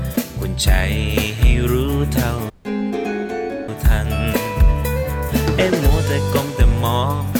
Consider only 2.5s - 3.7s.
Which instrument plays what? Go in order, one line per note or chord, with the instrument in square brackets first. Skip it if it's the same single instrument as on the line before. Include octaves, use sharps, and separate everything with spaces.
[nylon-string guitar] G#3 C4 A#4
C4 D4 D#4 F4 G#4 A4
F2 G#3 D#4 F#4 F#5 G#5
F2 A4 F#5
C#4 D#4